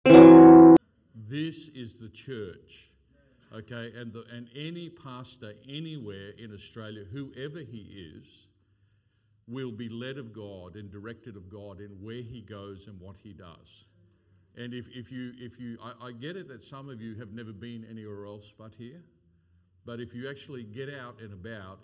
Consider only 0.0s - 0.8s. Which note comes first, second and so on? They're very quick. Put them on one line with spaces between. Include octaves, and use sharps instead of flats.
C4 E3 F#3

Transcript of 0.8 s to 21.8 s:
This is the church. Okay, and, the, and any pastor anywhere in Australia, whoever he is, will be led of God and directed of God in where he goes and what he does. And if, if you, if you I, I get it that some of you have never been anywhere else but here, but if you actually get out and about